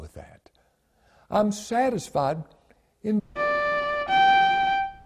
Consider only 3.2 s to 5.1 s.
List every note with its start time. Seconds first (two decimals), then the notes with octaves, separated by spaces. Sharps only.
3.37 D5
4.09 G5